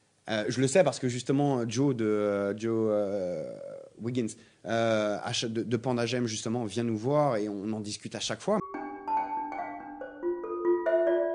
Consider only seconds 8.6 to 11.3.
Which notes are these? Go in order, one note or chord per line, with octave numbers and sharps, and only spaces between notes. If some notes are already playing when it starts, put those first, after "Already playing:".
Already playing: G4
D4 G5
D4
A5
D4 G5
D4
G5
D4 F5
D4
C5
F4
A4
F4
C5 E5
F4 D5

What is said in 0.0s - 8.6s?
euh, je le sais parce que justement Joe de euh, Joe euh, Wiggins euh, de, de Panda Gem justement vient nous voir et on en discute à chaque fois.